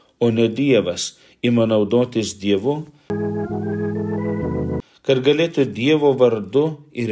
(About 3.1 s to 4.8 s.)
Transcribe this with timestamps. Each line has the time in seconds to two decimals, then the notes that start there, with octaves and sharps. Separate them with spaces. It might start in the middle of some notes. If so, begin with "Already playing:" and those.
Already playing: G#2 E3 G#3 G#4
3.43 F4
3.49 G#2 E3 G#3 F#4
3.63 G4
3.72 G#4
3.95 A4
4.17 B4
4.41 E2 C3 D#3 F#3 A3